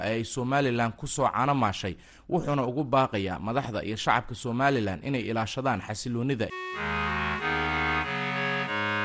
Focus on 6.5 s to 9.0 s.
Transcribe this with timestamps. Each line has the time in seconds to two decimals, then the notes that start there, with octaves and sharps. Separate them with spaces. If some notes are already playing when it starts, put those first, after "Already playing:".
Already playing: F#4
6.73 D#2 D#3 G#3 G#4
7.05 F#4
7.37 D#2 D#3 B3 D#4 G#4
7.70 G#4
8.01 C#3 F#3 B3 G#4
8.34 G#4 C#5
8.66 G#2 G#3 D#4 G#4 C#5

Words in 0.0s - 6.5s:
ee ay somalilan ku soo canomaashay wuxuuna ugu baaqayaa madaxda iyo shacabka somalilan inay ilaashadaan xasiloonida